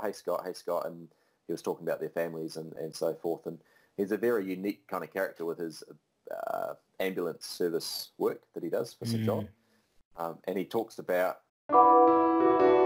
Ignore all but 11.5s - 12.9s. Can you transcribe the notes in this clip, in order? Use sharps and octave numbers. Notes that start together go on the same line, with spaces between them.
D4
E4 B4 F#5 B5 D6
E4
F#4 B4 F#5 B5 D6
E4
D4 F#4